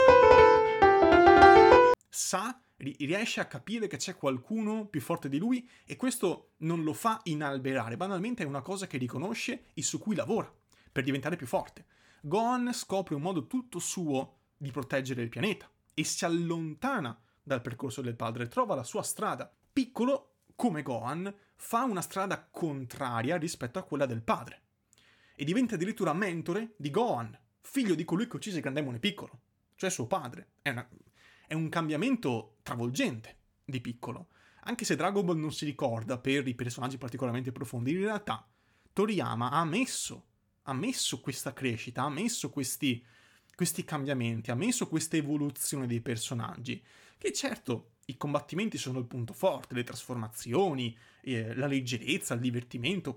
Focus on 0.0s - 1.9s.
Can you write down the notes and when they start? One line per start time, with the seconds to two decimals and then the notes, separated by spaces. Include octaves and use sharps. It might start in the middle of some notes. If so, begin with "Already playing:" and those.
Already playing: C5
0.08 B4
0.23 A4
0.31 B4
0.38 A4
0.82 G4
1.02 E4
1.12 F4
1.26 G4
1.36 F4
1.42 G4
1.56 A4
1.71 B4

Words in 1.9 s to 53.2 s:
sa, riesce a capire che c'è qualcuno più forte di lui e questo non lo fa inalberare, banalmente è una cosa che riconosce e su cui lavora per diventare più forte. Gohan scopre un modo tutto suo di proteggere il pianeta e si allontana dal percorso del padre, trova la sua strada. Piccolo, come Gohan, fa una strada contraria rispetto a quella del padre e diventa addirittura mentore di Gohan, figlio di colui che uccise il Grandemone piccolo, cioè suo padre. È una, è un cambiamento travolgente di piccolo. Anche se Dragon Ball non si ricorda per i personaggi particolarmente profondi, in realtà Toriyama ha messo, ha messo questa crescita, ha messo questi, questi cambiamenti, ha messo questa evoluzione dei personaggi, che certo i combattimenti sono il punto forte, le trasformazioni, eh, la leggerezza, il divertimento,